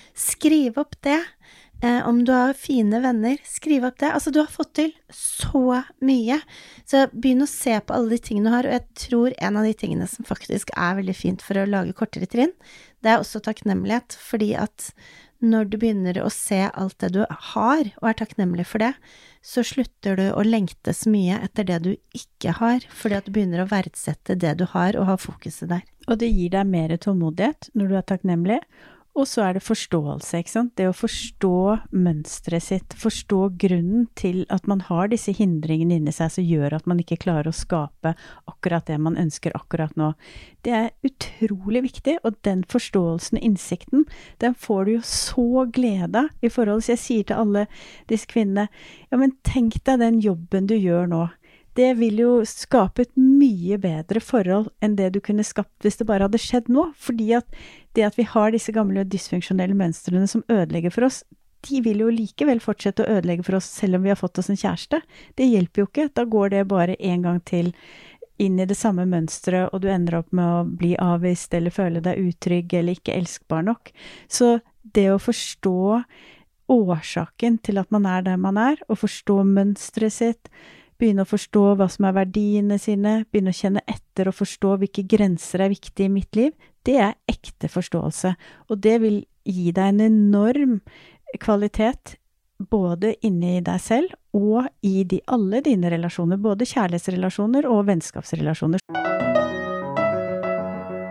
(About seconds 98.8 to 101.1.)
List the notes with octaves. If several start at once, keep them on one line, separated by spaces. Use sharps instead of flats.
E3
F#5
F#3 E5
B2 E5
E2 D#5
F#3
F#3
C#3
G#2 E5
F#3
F#3
F#3 E5
F#2
F#2
F#3